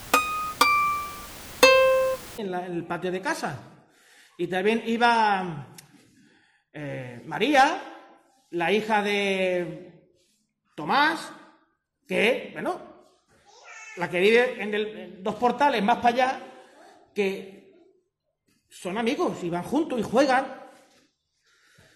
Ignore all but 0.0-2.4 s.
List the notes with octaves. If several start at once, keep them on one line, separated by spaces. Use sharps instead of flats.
D#6
D6
C5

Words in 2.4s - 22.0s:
en, la- en el patio de casa. Y también iba eh, María, la hija de Tomás, que, bueno, la que vive en, el- en dos portales más para allá, que son amigos y van juntos y juegan.